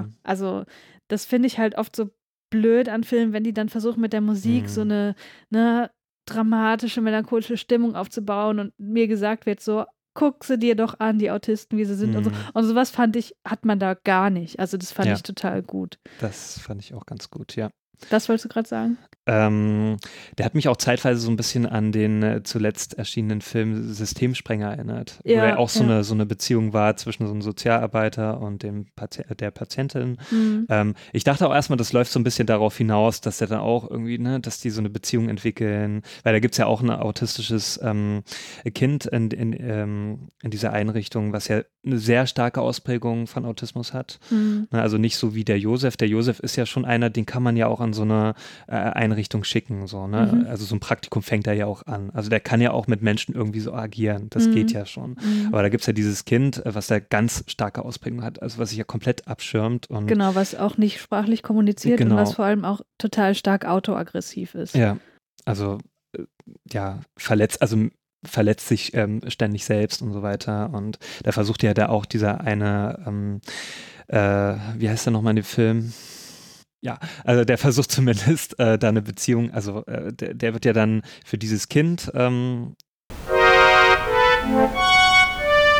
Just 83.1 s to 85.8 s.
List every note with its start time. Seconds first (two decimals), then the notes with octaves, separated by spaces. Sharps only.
83.29 F#4 A#4 C5 D#5
84.05 A4 B4
84.42 A3 C4
84.75 F#5 C#6
85.39 D5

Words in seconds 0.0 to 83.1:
Mhm. Also, das finde ich halt oft so blöd an Filmen, wenn die dann versuchen, mit der Musik Mhm. so eine, eine dramatische, melancholische Stimmung aufzubauen und mir gesagt wird so, guck sie dir doch an, die Autisten, wie sie sind und so. Mhm. Und sowas fand ich, hat man da gar nicht. Also, das fand Ja. ich total gut. Das fand ich auch ganz gut, ja. Das wolltest du gerade sagen? Ähm, der hat mich auch zeitweise so ein bisschen an den äh, zuletzt erschienenen Film Systemsprenger erinnert, wo Ja, ja auch so, ja. eine, so eine Beziehung war zwischen so einem Sozialarbeiter und dem Pati der Patientin. Mhm. Ähm, ich dachte auch erstmal, das läuft so ein bisschen darauf hinaus, dass der dann auch irgendwie, ne, dass die so eine Beziehung entwickeln, weil da gibt's ja auch ein autistisches ähm, Kind in, in, ähm, in dieser Einrichtung, was ja eine sehr starke Ausprägung von Autismus hat. Mhm. Ne, Also nicht so wie der Josef. Der Josef ist ja schon einer, den kann man ja auch an so eine äh, Einrichtung schicken. So, ne? Mhm. Also so ein Praktikum fängt er ja auch an. Also der kann ja auch mit Menschen irgendwie so agieren. Das Mhm. geht ja schon. Mhm. Aber da gibt's ja dieses Kind, äh, was da ganz starke Ausprägung hat, also was sich ja komplett abschirmt und Genau, was auch nicht sprachlich kommuniziert Genau. und was vor allem auch total stark autoaggressiv ist. ja, also äh, ja, verletzt, also verletzt sich ähm, ständig selbst und so weiter. Und da versucht ja da auch dieser eine, ähm, äh, wie heißt der nochmal in dem Film? Ja, also der versucht zumindest äh, da eine Beziehung, also äh, der, der wird ja dann für dieses Kind ähm,